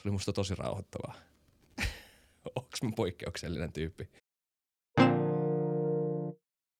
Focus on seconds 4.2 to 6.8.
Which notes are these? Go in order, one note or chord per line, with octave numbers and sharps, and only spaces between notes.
A#2 D3 F3 C4 A#4 E7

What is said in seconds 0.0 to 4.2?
oli musta tosi rauhoittavaa. Onks mä poikkeuksellinen tyyppi?